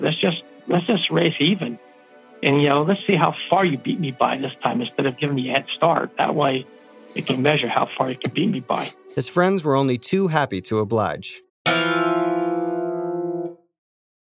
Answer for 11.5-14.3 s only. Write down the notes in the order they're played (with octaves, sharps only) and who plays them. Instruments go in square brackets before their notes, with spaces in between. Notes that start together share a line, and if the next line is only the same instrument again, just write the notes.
[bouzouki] E3 F3 F4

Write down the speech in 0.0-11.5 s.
Let's just, let's just race even. And, you know, let's see how far you beat me by this time instead of giving me a head start. That way it can measure how far you can beat me by. His friends were only too happy to oblige.